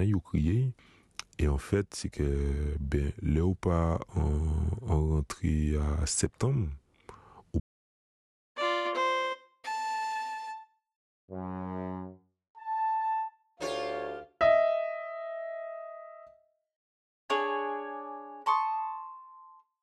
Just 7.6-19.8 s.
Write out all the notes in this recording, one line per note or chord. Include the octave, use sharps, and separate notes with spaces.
F4 D5
C5
A5
F#2
A5
D2 D#4 F4 G4 C#5 F5
D#5 E5
D4 G#4 C#5 G#5
A5 C6 C#6 D#6